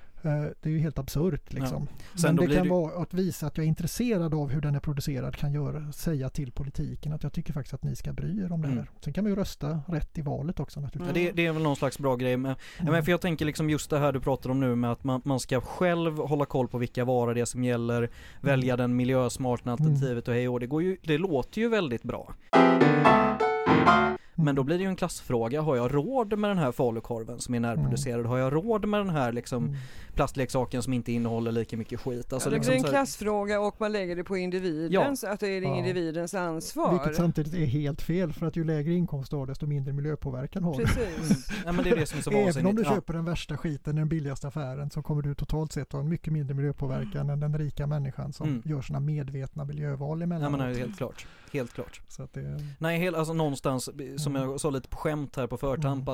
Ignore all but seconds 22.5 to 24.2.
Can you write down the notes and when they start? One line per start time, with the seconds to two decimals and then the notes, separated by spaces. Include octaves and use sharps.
22.53 F3 C4 G4 G#4 B4 E5
22.81 D3 D#3 B3
23.04 C#2 A3 B3 E5 A5 C#6
23.40 A4 F#5
23.66 F2 A2 C3 D#3
23.85 G#1 D2 F#4 F5 C6 D#6